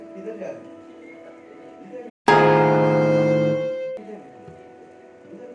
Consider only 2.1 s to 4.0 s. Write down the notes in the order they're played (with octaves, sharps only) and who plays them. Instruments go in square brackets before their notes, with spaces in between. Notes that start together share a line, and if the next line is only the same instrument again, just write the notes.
[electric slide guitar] A2 D#3 F4 [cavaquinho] G#4 F#5 [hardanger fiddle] C5 [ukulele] A#5